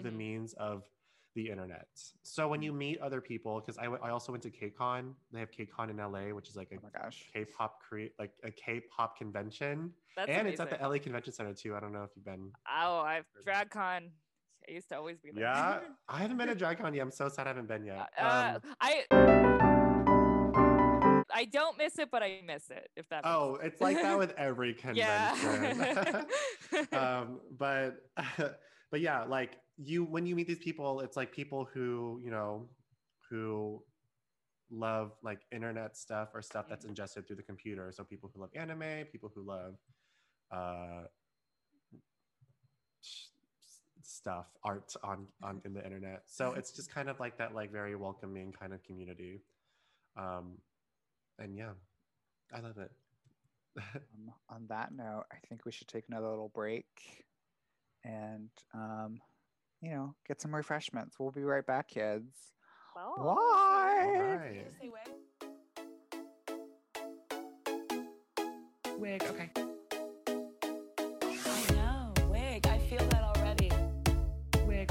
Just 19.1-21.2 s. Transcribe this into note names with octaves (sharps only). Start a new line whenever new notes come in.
C2 B2 G3 D4 C5
E5
B4
C2 B2 G3 D4 A5
C2 B2 G3 D4 B5
C2 B2 G3 D4 C6
B5
D3 G3 C4 B5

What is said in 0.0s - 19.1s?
the Mhm. means of the internet. So when you meet other people, because I, w- I also went to KCON. They have KCON in LA, which is like a Oh my gosh. K-pop create like a K-pop convention, That's and amazing. it's at the LA Convention Center too. I don't know if you've been. Oh, I've DragCon. I used to always be there. Yeah, I haven't been to DragCon yet. I'm so sad I haven't been yet. Uh, Um, I